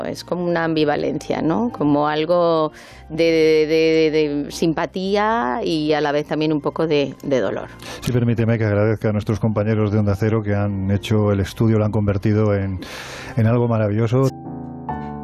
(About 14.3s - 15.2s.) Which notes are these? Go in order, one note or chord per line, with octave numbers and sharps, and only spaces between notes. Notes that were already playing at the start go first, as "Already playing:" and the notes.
Already playing: E2 C#3 E3 G5
E2 C#3 E3
D2 D3 F#5 A5